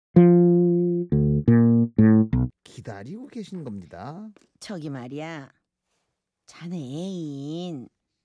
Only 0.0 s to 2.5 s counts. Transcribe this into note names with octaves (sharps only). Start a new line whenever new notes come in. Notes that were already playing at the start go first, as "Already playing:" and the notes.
F3
D2
A#2
A2
B1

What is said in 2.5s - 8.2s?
기다리고 계신 겁니다. 저기 말이야 자네 애인